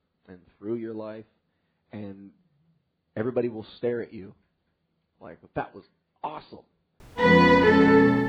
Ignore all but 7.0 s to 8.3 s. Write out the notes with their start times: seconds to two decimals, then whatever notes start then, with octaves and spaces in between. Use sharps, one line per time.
7.18 F2 C#3 F3 G#3 B3 B4
7.65 B2 G#3 C#4 A4